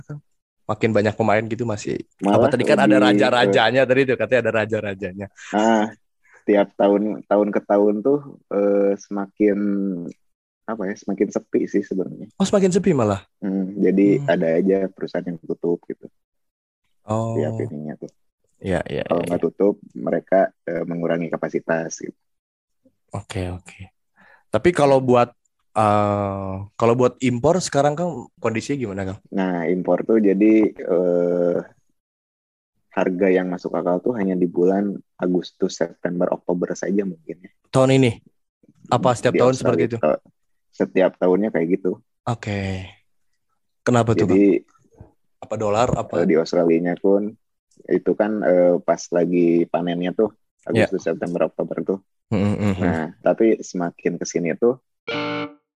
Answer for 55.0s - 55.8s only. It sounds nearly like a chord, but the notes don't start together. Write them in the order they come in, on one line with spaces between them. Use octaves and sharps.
A#4 D5 D4